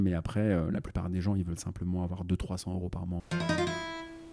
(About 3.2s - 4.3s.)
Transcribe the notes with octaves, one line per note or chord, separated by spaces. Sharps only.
F3
E4
D#4
F4
E4